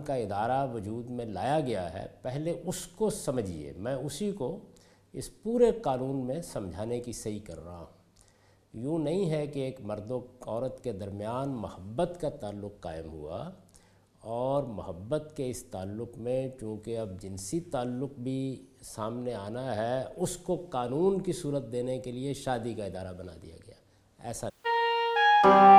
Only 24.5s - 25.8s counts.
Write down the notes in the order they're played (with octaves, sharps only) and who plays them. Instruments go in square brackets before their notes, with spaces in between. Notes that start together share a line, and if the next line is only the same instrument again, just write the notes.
[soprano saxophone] A#4
G#5
[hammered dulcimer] G3 [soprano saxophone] C4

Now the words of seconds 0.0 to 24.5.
کا ادارہ وجود میں لایا گیا ہے، پہلے اس کو سمجھیے۔ میں اسی کو اس پورے قانون میں سمجھانے کی صحیح کر رہا ہوں۔ یوں نہیں ہے کہ ایک مرد و عورت کے درمیان محبت کا تعلق قائم ہوا۔ اور محبت کے اس تعلق میں، چونکہ اب جنسی تعلق بھی سامنے آنا ہے، اس کو قانون کی صورت دینے کے لیے شادی کا ادارہ بنا دیا گیا۔ ایسا